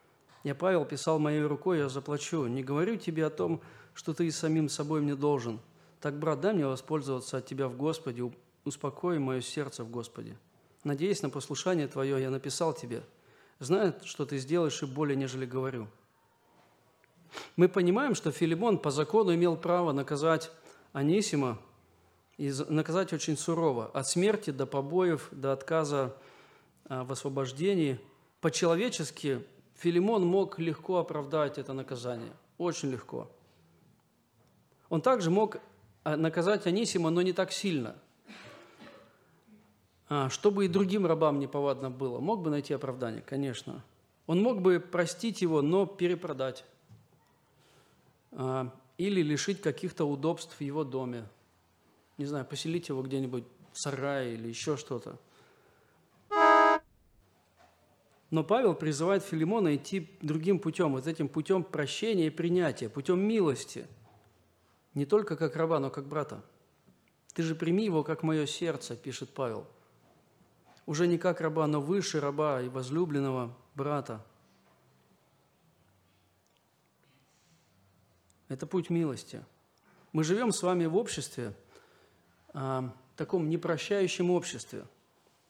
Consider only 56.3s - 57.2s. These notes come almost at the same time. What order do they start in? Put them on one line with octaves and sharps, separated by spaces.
G#4 E4 D#4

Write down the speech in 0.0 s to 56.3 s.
Я, Павел, писал моей рукой, я заплачу. Не говорю тебе о том, что ты и самим собой мне должен. Так, брат, дай мне воспользоваться от тебя в Господе, успокой мое сердце в Господе. Надеясь на послушание твое, я написал тебе. Знаю, что ты сделаешь и более, нежели говорю. Мы понимаем, что Филимон по закону имел право наказать Анисима, и наказать очень сурово. От смерти до побоев, до отказа а, в освобождении. По-человечески Филимон мог легко оправдать это наказание, очень легко. Он также мог а, наказать Анисима, но не так сильно, а, чтобы и другим рабам неповадно было. Мог бы найти оправдание, конечно. Он мог бы простить его, но перепродать или лишить каких-то удобств в его доме. Не знаю, поселить его где-нибудь в сарае или еще что-то.